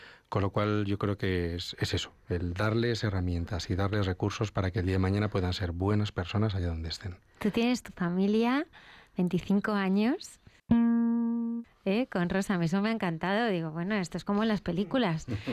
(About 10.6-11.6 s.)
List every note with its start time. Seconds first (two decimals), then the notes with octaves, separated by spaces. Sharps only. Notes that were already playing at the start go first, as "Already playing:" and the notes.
10.71 A#3